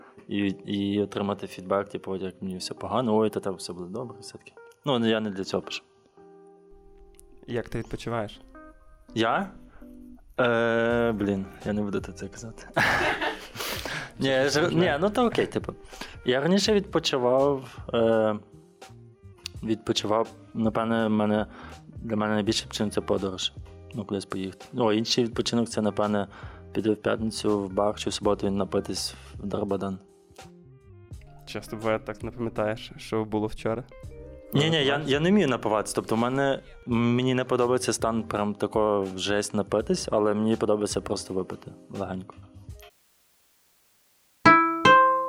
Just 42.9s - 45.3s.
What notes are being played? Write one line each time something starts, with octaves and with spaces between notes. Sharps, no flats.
E4
C5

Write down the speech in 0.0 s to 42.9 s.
і, і отримати фідбек, типу, як мені все погано, ой, та тебе все буде добре, все-таки. Ну, я не для цього пишу. Як ти відпочиваєш? Я? Е, блін, я не буду це казати. Ні, ж- ні, ну то окей, типу. Я раніше відпочивав. Е, відпочивав, напевне, мене, для мене найбільше причин це подорож. Ну, кудись поїхати. Ну, інший відпочинок це, напевне, піти в п'ятницю в бар чи в суботу і напитись в Дарбадан. Часто буває так не пам'ятаєш, що було вчора. Ні, ні, я, я не вмію напиватися. Тобто, в мене мені не подобається стан прям такого жесть напитись, але мені подобається просто випити легенько.